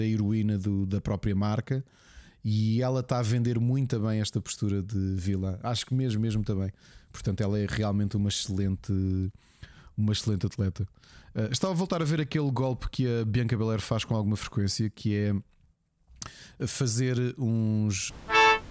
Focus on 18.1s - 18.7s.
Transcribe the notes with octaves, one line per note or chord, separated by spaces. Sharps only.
A3 E4 A4 C#5